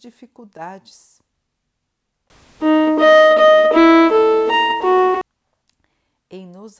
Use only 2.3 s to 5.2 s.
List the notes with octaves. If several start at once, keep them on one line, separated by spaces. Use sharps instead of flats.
D#4
D#5
D#5
E4
A4
A#5
F#4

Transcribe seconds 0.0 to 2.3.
dificuldades